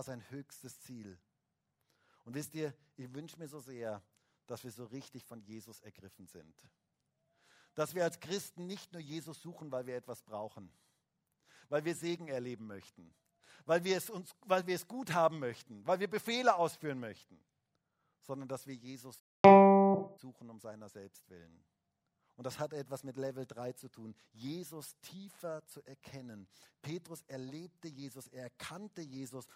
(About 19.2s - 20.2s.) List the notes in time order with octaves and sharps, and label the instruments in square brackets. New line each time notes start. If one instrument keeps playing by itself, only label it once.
[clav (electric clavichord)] G3